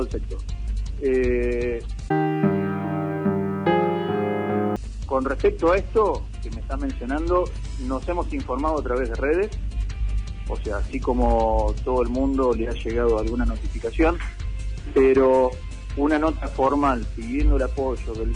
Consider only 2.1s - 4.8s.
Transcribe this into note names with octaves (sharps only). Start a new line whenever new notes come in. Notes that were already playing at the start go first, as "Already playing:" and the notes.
Already playing: D#3 G4
G2
D#3
G2
F3 G#4
G#2
G#2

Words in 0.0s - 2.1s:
el sector. Eh,